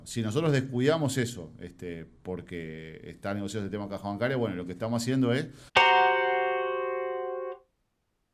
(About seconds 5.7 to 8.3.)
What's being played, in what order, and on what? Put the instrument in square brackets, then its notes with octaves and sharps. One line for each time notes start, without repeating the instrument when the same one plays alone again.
[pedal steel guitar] F#4 G4 C5 F#5 A#5